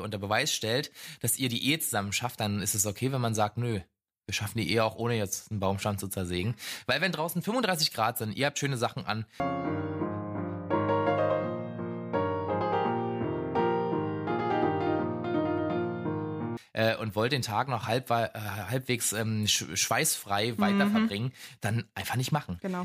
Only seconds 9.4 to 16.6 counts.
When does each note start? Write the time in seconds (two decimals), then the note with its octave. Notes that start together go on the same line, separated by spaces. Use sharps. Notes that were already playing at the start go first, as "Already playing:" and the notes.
Already playing: F2 C#3 F3 C#5 F5
9.65 G2 D#3
9.99 G#2 F3
10.35 G2 F3
10.70 G#2 D#3 A#4 C#5
10.88 A#4 C#5
11.06 G#2 D#3 C#5 F5
11.18 C5 D#5
11.30 C5 D#5
11.41 A#2 F3
11.78 A#2 F3
12.13 G2 D#3 A#4 C#5
12.48 G#2 G#4 C5
12.53 F3
12.61 G#4 C5
12.72 G4 A#4
12.85 A#2 F3
13.21 F2 C3 D#3
13.55 A#2 F3 G4 A#4
13.92 G#2 D#3
14.27 A#2 F3 F4 G#4
14.39 F4 G#4
14.50 D#4 G4
14.62 G2 D#3 D#4 G4
14.80 F4
14.86 D#4
14.99 A#2 F3
15.24 F4
15.34 G2 D#3 D#4
15.45 F4
15.57 D#4
15.70 A#2 F3 F4
16.05 G#2 D#3
16.40 A#2